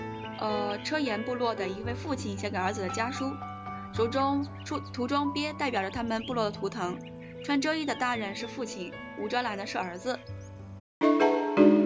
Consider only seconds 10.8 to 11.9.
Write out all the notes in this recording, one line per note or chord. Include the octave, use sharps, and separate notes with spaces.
D4 E4 A4 D#5 E5 C#6
G#4 B4 E5 F#5 A5 A#5
G#3 D4 D#4 F#4 G#4 D5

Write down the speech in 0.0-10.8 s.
呃车岩部落的一位父亲写给儿子的家书，书中出图中鳖代表着他们部落的图腾，穿遮衣的大人是父亲，无遮拦的是儿子。